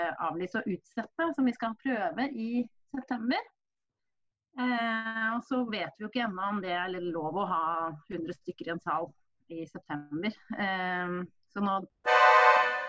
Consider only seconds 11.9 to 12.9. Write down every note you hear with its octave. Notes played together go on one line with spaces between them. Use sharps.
B4 C5 D5 D#5 F#5 A5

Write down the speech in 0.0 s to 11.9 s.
avlyse og utsette, som vi skal prøve i september. og Så vet vi jo ikke ennå om det er lov å ha 100 stykker i en sal i september. Ehm, så nå